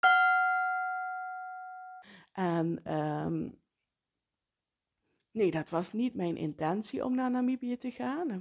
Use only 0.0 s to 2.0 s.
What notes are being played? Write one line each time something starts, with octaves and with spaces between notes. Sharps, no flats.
F#5 F6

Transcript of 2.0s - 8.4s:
En um, nee, dat was niet mijn intentie om naar Namibië te gaan.